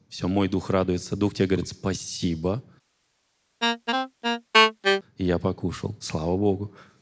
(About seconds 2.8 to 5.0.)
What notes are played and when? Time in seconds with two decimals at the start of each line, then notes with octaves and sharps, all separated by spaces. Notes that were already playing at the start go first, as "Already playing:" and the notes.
3.62 A#3
3.88 A#3
3.93 C4
4.25 A#3
4.55 A3
4.86 G3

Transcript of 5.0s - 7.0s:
и я покушал. Слава Богу.